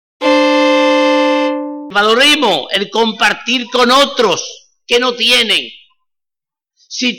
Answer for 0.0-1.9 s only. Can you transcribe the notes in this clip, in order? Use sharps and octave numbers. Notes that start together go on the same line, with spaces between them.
D4 C5